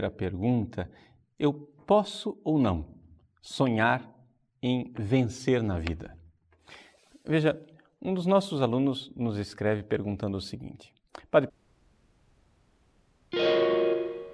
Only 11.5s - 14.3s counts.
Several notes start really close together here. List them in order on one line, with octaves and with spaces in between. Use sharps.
F4 A#4 D#5 C#5 F#4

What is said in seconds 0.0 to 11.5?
a pergunta: eu posso ou não sonhar em vencer na vida? Veja, um dos nossos alunos nos escreve perguntando o seguinte: Padre